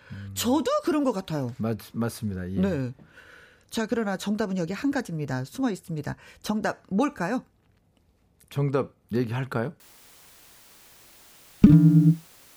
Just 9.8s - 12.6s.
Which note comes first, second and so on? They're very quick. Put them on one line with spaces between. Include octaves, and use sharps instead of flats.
G#3 D4 D#3 E3